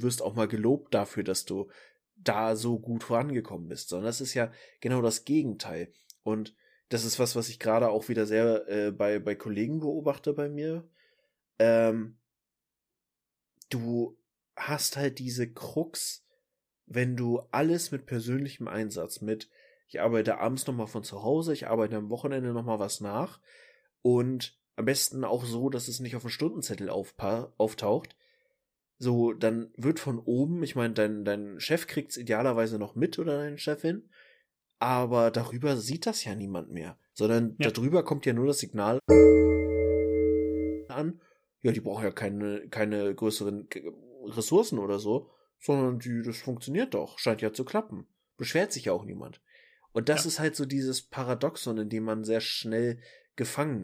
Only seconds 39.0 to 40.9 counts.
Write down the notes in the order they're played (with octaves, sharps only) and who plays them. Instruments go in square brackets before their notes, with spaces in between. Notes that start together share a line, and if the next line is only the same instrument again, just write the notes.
[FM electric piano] E2 D#4 A4 C#5 D5 C7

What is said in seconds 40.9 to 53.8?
an, ja, die brauchen ja keine, keine größeren Ressourcen oder so, sondern die, das funktioniert doch, scheint ja zu klappen. Beschwert sich ja auch niemand. Und das ja. ist halt so dieses Paradoxon, in dem man sehr schnell gefangen